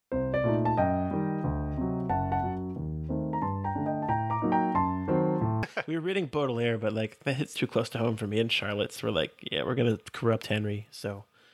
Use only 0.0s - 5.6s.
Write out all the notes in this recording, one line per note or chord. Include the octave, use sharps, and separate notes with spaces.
C2 C5
D5
A#2 A3 D#4
A5
F#2 D#5 G5
D#3 G3
D2
C3 F#3
F#1 F#5 A5
F#5 A5
F#2 F#3
D#2
D#3 A3 C4
A#5
G2 A5 C6
G5 A#5
D3 A3 D4
D#5 G5
A5
A2 G5 A#5
A#5 D6
F#3 A#3 D#4
G5 A#5
F#2 A5 C6
D#3 F#3 C4
A2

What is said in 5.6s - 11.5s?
we were reading Baudelaire, but like that hits too close to home for me and Charlotte's. We're like, yeah, we're gonna corrupt Henry, so